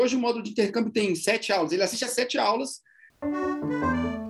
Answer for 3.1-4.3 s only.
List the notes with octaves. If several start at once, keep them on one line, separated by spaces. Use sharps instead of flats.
D4
F#4
D4
D3
B4
E2 C5
D5
A3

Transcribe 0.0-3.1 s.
Hoje o módulo de intercâmbio tem sete aulas. Ele assiste as sete aulas